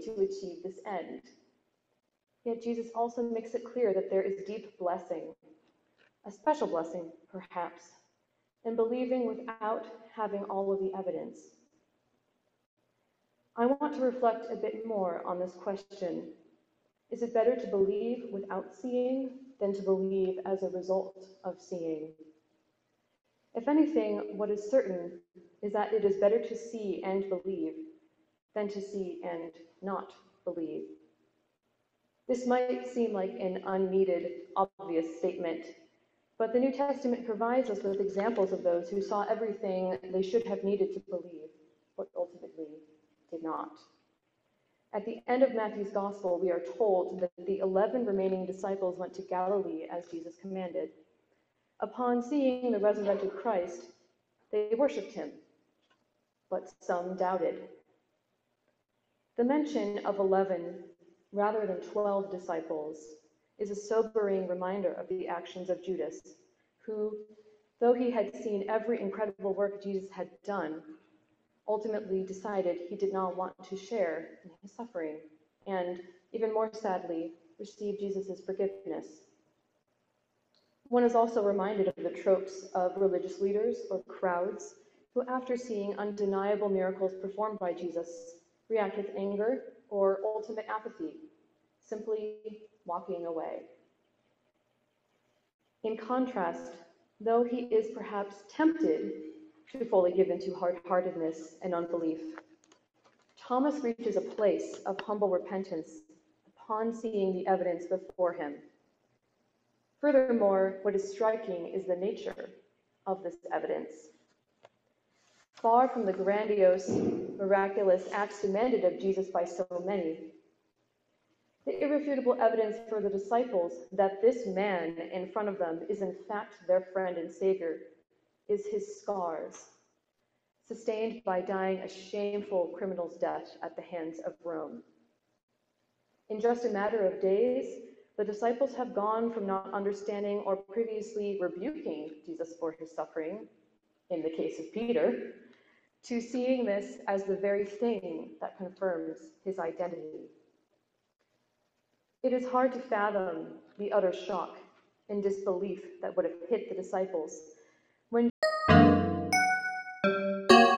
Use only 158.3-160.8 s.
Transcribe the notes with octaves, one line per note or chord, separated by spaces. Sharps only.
D#5
F#2 D3 E3 G#3 A#3
F#5
G3
A#3 F#4 G4 C#5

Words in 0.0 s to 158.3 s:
to achieve this end. Yet Jesus also makes it clear that there is deep blessing, a special blessing, perhaps, in believing without having all of the evidence. I want to reflect a bit more on this question. Is it better to believe without seeing than to believe as a result of seeing? If anything, what is certain is that it is better to see and believe than to see and not believe. This might seem like an unneeded, obvious statement, but the New Testament provides us with examples of those who saw everything they should have needed to believe, but ultimately did not. At the end of Matthew's gospel, we are told that the 11 remaining disciples went to Galilee as Jesus commanded. Upon seeing the resurrected Christ, they worshiped him, but some doubted. The mention of 11 rather than 12 disciples is a sobering reminder of the actions of Judas, who, though he had seen every incredible work Jesus had done, ultimately decided he did not want to share in his suffering, and even more sadly, received Jesus' forgiveness. One is also reminded of the tropes of religious leaders or crowds who, after seeing undeniable miracles performed by Jesus, react with anger or ultimate apathy, simply walking away. In contrast, though he is perhaps tempted to fully give into hard heartedness and unbelief, Thomas reaches a place of humble repentance upon seeing the evidence before him. Furthermore, what is striking is the nature of this evidence. Far from the grandiose, miraculous acts demanded of Jesus by so many, the irrefutable evidence for the disciples that this man in front of them is in fact their friend and savior is his scars, sustained by dying a shameful criminal's death at the hands of Rome. In just a matter of days, the disciples have gone from not understanding or previously rebuking Jesus for his suffering, in the case of Peter, to seeing this as the very thing that confirms his identity. It is hard to fathom the utter shock and disbelief that would have hit the disciples when